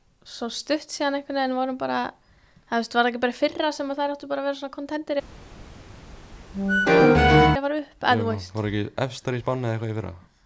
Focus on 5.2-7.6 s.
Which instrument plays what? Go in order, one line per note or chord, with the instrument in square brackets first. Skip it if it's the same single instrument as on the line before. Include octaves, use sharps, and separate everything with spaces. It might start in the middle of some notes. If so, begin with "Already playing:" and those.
[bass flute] G3
[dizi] F#6
[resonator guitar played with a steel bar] E3 F3 D4 [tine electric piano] G4 C#5 D#5 [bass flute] A#4 [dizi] G5
[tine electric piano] D#3 B3 C5 [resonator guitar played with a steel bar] G#3
[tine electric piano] D2 [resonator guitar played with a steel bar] G#3 B3 [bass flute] A#3 [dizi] F#5
[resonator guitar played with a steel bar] G2 D#3 E4